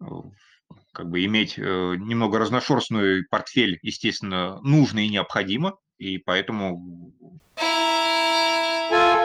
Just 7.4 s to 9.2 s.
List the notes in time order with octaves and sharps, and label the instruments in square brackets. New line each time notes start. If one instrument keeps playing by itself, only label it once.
[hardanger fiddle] E4 A#5
[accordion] F4 A4 G#5